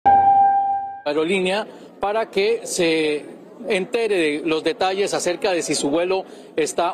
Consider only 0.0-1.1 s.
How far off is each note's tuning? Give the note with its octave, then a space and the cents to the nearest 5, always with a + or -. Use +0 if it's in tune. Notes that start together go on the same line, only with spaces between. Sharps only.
G5 +15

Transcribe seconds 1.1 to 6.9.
aerolínea para que se entere de los detalles acerca de si su vuelo está